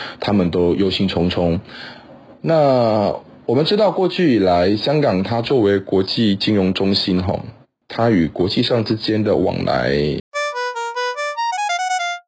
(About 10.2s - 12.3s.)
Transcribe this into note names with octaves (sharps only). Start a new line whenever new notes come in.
D5
B4
A#4
B4
D5
A#5
F#5
G#5
F5
F#5
F#5
F5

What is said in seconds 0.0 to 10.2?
他们都忧心忡忡。那我们知道，过去以来，香港它作为国际金融中心，吼，它与国际上之间的往来，